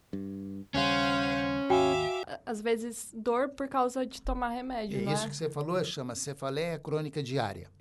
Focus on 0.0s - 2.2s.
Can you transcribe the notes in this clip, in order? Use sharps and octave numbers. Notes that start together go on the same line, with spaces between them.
G2
D#2 C#3 G3 C#4 C5 F5 F#5
G#1 D#2 F#4 E5 F5 G5 G#5 D6